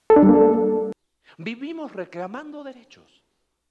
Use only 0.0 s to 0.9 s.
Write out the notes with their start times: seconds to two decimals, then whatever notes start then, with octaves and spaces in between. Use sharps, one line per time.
0.10 A4
0.16 D4
0.23 G3
0.29 A#3
0.35 A4